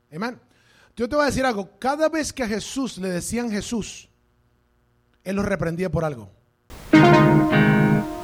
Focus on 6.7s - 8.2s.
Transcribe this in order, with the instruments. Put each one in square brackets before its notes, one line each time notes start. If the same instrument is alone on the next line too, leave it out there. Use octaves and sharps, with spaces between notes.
[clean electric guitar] D2 C3 D#3 G#3 [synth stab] D#4
[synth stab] F4
D#4
[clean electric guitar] D2 C3 D#3 G#3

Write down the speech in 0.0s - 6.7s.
Amén. Yo te voy a decir algo. Cada vez que a Jesús le decían Jesús, Él los reprendía por algo.